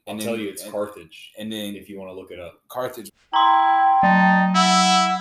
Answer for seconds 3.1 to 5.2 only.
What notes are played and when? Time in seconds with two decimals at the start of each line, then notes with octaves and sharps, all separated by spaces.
3.33 E4 G5 A#5 C6
4.03 F#3 D#4 A5
4.55 E4 F#5 E6